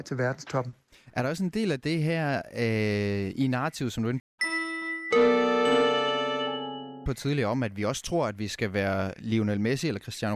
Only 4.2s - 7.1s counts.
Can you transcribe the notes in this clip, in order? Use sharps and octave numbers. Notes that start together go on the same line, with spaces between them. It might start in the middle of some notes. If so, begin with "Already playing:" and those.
E4 B6
F#3 B3 A4 A#4 D5
C#3 C4 F4 F#7
G#5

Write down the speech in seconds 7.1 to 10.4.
på tidligere, om at vi også tror, at vi skal være Lionel Messi eller Cristiano